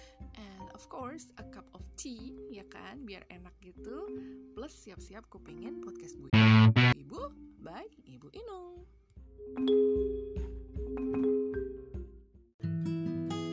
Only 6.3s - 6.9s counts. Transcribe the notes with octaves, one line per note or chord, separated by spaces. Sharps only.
A2
B2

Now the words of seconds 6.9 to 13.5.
Ibu by Ibu Inung.